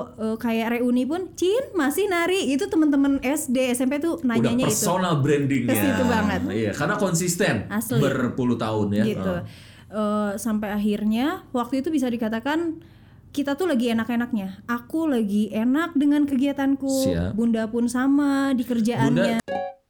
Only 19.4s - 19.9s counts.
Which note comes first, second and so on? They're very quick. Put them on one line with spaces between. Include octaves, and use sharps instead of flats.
C#5 F#5 G5